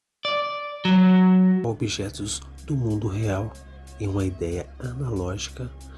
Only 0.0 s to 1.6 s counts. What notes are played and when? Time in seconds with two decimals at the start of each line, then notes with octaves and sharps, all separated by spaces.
0.25 D5
0.85 F#3